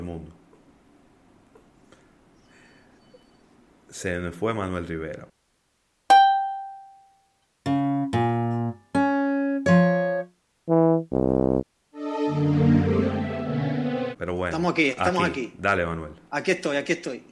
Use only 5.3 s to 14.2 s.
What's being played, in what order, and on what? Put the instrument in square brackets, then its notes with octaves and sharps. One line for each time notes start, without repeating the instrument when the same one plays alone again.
[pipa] G5
[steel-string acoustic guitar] C#3
A#2
C#4
F3 C#5
[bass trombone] E3
C2
[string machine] D4 A4 D#5
F#2 D3 A#3
G#3 A3 C4 G4 A4
B3 E5
B2 D3 A#3 B3 C#4
B3 C4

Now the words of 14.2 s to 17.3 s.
pero bueno. Estamos aquí, estamos aquí. Dale, Manuel. aquí estoy, aquí estoy.